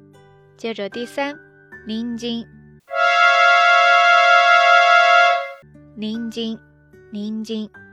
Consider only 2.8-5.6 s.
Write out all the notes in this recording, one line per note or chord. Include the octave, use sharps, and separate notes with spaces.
C#5 E5 F5